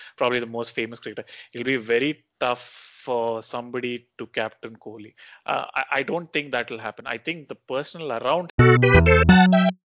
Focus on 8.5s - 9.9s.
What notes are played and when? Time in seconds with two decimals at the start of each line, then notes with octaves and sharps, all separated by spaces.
8.59 B2 F#4 A4
8.83 G4 B4
8.94 E2
9.06 A4 C5
9.29 F#3 F#5 A5
9.53 E5 G5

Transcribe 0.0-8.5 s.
Probably the most famous cricketer. It'll be very tough for somebody to captain Kohli. Uh, I, I don't think that will happen. I think the personnel around